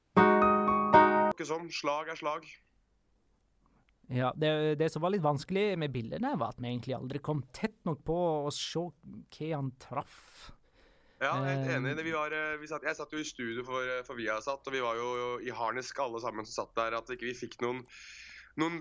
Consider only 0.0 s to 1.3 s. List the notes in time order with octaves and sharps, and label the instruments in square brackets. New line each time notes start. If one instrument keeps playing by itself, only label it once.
[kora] G#3 D#4 F#4 [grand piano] C#6
[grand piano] D#6
C#6
[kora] G#3 D#4 F#4 [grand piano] A#5